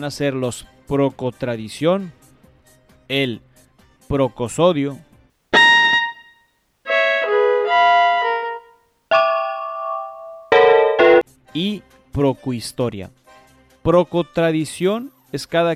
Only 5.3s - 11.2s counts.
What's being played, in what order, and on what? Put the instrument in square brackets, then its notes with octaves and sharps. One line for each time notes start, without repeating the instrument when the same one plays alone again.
[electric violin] A#5
[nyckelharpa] C#5 E5
G#4 B4
F5 B5
A#4
[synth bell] E5 G5 C#6 D6
A4 A#4 C#5 D#5 F#5 A5
F4 A4 B4 E5 G5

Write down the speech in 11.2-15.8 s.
y Procohistoria. Procotradición es cada